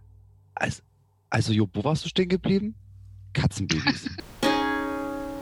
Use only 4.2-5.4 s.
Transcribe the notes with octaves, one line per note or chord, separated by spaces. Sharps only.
C#4 D#4 G#4